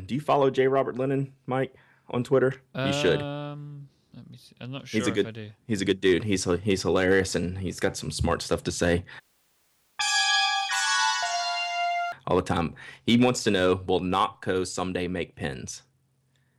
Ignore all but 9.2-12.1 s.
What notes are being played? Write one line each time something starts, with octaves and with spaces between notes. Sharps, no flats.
G5 G#5 D6 G#6
A5 B5 C#6 F#6 G#6 A#6
F5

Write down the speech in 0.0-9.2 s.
Do you follow J. Robert Lennon, Myke, on Twitter? You should. Um, let me see. I'm not sure He's a if good I do. he's a good dude. He's he's hilarious and he's got some smart stuff to say